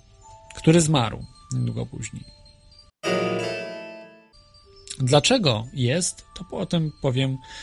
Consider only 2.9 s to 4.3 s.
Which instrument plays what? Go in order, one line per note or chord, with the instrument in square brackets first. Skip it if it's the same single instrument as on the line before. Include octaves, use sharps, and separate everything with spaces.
[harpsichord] A#1 D#3 F#3 G#3 E4 D#5
A3 E4